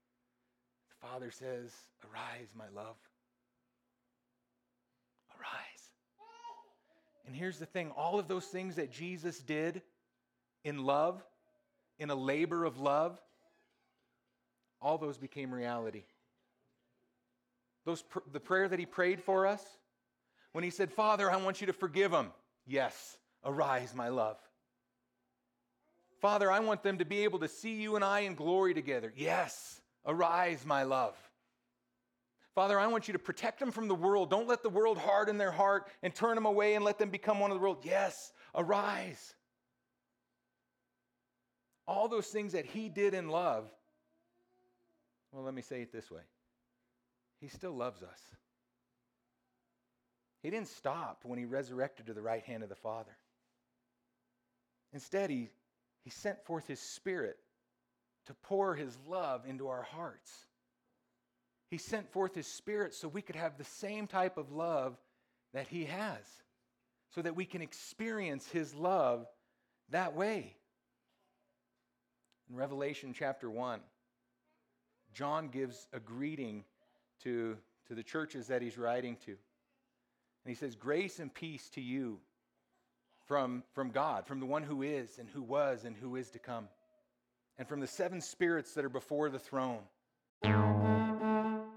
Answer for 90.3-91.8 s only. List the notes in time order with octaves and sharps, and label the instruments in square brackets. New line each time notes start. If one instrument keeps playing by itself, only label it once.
[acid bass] G#2 [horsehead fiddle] A3
[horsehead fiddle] A3
A3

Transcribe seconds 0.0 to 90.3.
the father says, Arise, my love. Arise. And here's the thing all of those things that Jesus did in love, in a labor of love, all those became reality. Those, the prayer that he prayed for us, when he said, Father, I want you to forgive them. Yes. Arise, my love. Father, I want them to be able to see you and I in glory together. Yes, arise, my love. Father, I want you to protect them from the world. Don't let the world harden their heart and turn them away and let them become one of the world. Yes, arise. All those things that he did in love. Well, let me say it this way He still loves us. He didn't stop when he resurrected to the right hand of the Father. Instead, he, he sent forth his spirit to pour his love into our hearts. He sent forth his spirit so we could have the same type of love that he has, so that we can experience his love that way. In Revelation chapter 1, John gives a greeting to, to the churches that he's writing to. And he says, Grace and peace to you from, from God, from the one who is and who was and who is to come, and from the seven spirits that are before the throne,